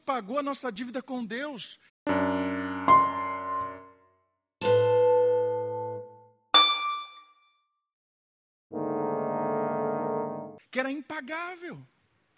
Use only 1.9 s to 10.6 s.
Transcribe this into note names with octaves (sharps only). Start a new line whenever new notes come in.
F#2 D4
C6
A2 B4 C5 A5
D6
G#2 D3 D#3 A3 A#3